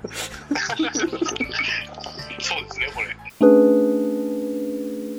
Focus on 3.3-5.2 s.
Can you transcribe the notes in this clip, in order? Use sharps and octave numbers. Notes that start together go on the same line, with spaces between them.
A3 C#4 D4 G#4 B4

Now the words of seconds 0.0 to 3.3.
いそうですねこれ。